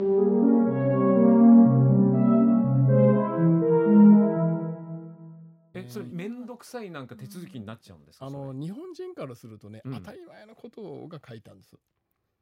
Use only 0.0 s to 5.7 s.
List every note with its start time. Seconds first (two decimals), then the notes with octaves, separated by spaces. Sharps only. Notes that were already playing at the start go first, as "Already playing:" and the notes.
Already playing: G3
0.17 A#3 G#4
0.42 C#4 A#4
0.66 C3 C#5
0.92 G3
1.16 A#3
1.40 C#4
1.65 C3
1.89 G3
2.13 A#3 E5
2.38 C#4
2.64 C3
2.87 G#3 C5
3.12 E4
3.37 E3
3.61 E3 A#4
3.86 G#3
4.11 E4
4.36 E3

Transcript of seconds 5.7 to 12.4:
えそれ面倒くさいなんか手続きになっちゃうんですかあの日本人からするとね、うん。当たり前のことが書いたんです。